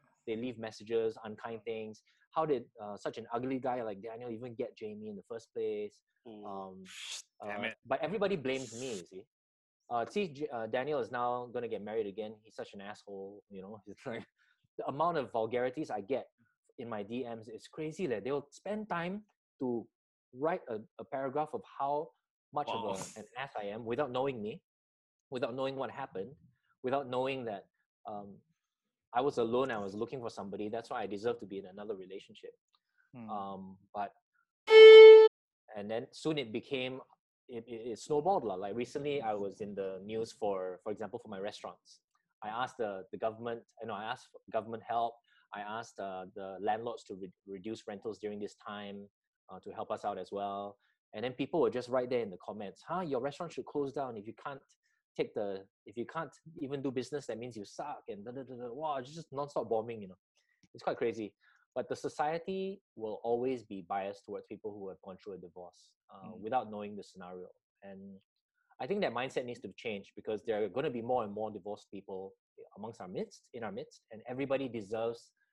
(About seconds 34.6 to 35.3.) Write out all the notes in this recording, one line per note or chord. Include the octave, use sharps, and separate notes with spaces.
A4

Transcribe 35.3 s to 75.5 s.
and then soon it became it, it, it snowballed. lah. Like recently, I was in the news for, for example, for my restaurants. I asked the, the government, you know, I asked for government help. I asked uh, the landlords to re- reduce rentals during this time uh, to help us out as well. And then people were just right there in the comments, huh? Your restaurant should close down if you can't take the, if you can't even do business, that means you suck. And da, da, da, da. wow, it's just nonstop bombing, you know. It's quite crazy. But the society will always be biased towards people who have gone through a divorce uh, Mm. without knowing the scenario. And I think that mindset needs to change because there are going to be more and more divorced people amongst our midst, in our midst, and everybody deserves